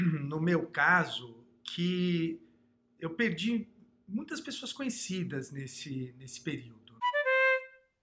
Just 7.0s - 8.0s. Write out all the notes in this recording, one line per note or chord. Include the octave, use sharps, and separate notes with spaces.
B5
D5
C5